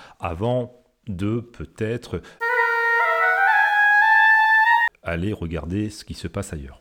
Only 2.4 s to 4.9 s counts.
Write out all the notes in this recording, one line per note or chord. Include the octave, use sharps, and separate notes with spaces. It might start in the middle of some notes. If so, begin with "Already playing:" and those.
A#4
B4
A#4
F5
E5
F#5
G5
A5
G#5
A5
A#5